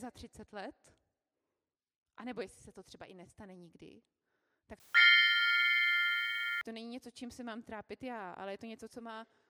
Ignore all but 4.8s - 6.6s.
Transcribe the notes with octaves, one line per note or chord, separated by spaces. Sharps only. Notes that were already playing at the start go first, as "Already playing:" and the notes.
F6 A6 A#6 C7 C#7 G7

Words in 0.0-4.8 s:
za 30 let, anebo jestli se to třeba i nestane nikdy, tak